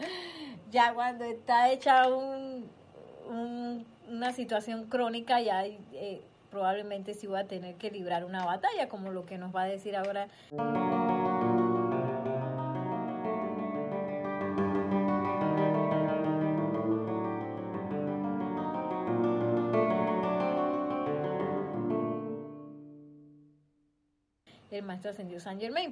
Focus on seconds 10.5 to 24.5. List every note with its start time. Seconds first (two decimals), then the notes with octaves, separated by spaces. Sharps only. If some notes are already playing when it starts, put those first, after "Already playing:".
Already playing: D3
10.58 A#3
10.75 F#3
10.92 A#3
11.09 F#3
11.25 F#4
11.41 A#2
11.58 F#4
11.75 A#3
11.92 C3
12.08 C3
12.25 C3
12.41 D#4
12.58 D#4
12.75 F#3
12.92 A#3
13.08 F#3
13.24 A3
13.41 G2
13.58 A3
13.75 D3
13.91 G3
14.08 G3
14.24 G4
14.41 G2
14.58 G2
14.75 G2
14.91 G3
15.08 F#4
15.25 G3
15.41 D#3
15.57 G3
15.74 A3
15.91 D#3
16.08 D#3
16.24 D#3
16.41 G3
16.58 A2
16.74 A2
16.91 D4
17.07 F#3
17.24 G4
17.41 C4
17.57 F#3
17.74 G2
17.91 D3
18.07 G3
18.24 A#3
18.40 F#3
18.57 D#4
18.74 C4
18.91 F#3
19.07 A#2
19.24 D4
19.41 A#2
19.57 D4
19.73 A3
19.90 F#3
20.07 F#3
20.23 D4
20.40 C4
20.57 F#4
20.73 F#4
20.90 C4
21.06 D3
21.24 F#3
21.40 G2
21.57 G2
21.73 A#2
21.90 A3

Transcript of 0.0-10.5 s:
ya cuando está hecha un, una situación crónica, ya eh, probablemente sí voy a tener que librar una batalla, como lo que nos va a decir ahora